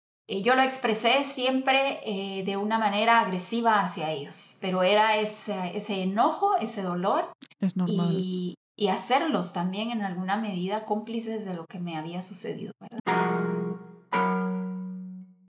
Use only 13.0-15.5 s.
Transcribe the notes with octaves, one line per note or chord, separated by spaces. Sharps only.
C2 F3 G#3 F#4 A#4 A#5
F#3 A#4 C#5 B5